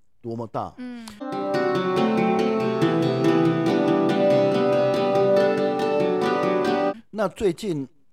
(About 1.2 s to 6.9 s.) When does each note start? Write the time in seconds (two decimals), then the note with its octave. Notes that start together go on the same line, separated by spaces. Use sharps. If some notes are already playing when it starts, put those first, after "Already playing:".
Already playing: C4 D4
1.32 G3
1.54 C4 F#4
1.75 F#3
1.96 A3 C4
2.17 F#3
2.39 A3 C4
2.60 C3
2.82 E3 B3
3.02 C3
3.24 E3 B3
3.45 E3
3.66 G3 B3 D4
3.88 E3
4.09 G3 B3 D4
4.30 C3
4.52 G3 B3
4.73 C3
4.94 G3 B3
5.15 G3
5.36 D4 A4
5.58 G3
5.79 D4 A4
6.00 F#3
6.21 B3 D4 G4
6.43 F#3
6.65 B3 D4 G4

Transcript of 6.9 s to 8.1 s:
那最近